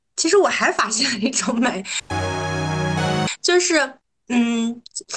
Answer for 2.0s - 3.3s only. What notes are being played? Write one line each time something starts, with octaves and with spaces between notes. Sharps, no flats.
F#2 D#3 F#3 G#5
G#2 D#3 F#3 F#5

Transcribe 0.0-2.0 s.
其实我还发现了一种美，